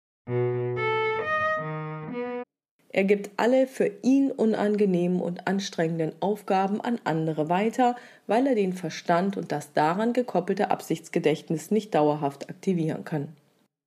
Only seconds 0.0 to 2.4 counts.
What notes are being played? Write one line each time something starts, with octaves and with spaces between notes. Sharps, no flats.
B2
A4
D#5
D#3
B3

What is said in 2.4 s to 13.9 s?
Er gibt alle für ihn unangenehmen und anstrengenden Aufgaben an andere weiter, weil er den Verstand und das daran gekoppelte Absichtsgedächtnis nicht dauerhaft aktivieren kann.